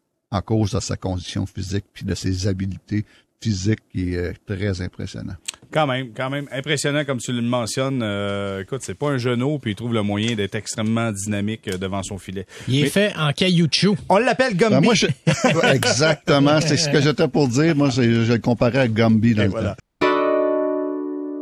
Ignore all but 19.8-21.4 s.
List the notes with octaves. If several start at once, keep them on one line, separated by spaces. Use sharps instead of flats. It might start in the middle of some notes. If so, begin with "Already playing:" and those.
D4 F#4 A4 D5 D#5 B5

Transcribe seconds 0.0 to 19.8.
à cause de sa condition physique puis de ses habiletés physique qui est très impressionnant. Quand même, quand même impressionnant comme tu le mentionnes. Euh, écoute, c'est pas un genou puis il trouve le moyen d'être extrêmement dynamique euh, devant son filet. Il est fait en caoutchouc. On l'appelle Gumby. Ben, moi, exactement, c'est ce que j'étais pour dire. Moi, je, le comparais à Gumby dans le voilà.